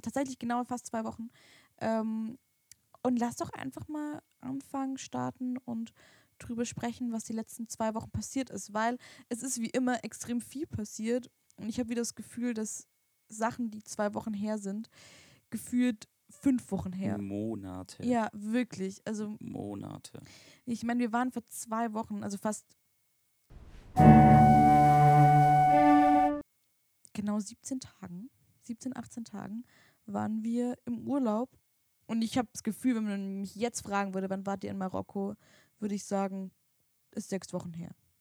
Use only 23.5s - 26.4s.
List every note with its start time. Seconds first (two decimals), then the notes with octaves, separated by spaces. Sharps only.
23.97 D2 A#2 D#3 F#5
24.51 D3
25.68 D4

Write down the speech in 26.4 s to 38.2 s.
genau 17 Tagen, 17, 18 Tagen, waren wir im Urlaub. Und ich habe das Gefühl, wenn man mich jetzt fragen würde, wann wart ihr in Marokko, würde ich sagen, ist sechs Wochen her.